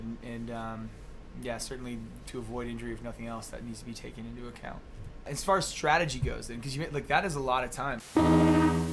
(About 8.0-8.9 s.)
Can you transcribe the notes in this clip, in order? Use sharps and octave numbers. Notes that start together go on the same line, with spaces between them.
E2 D#4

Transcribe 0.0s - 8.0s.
And, and um, yeah, certainly to avoid injury, if nothing else, that needs to be taken into account. As far as strategy goes, then, because you like that is a lot of time,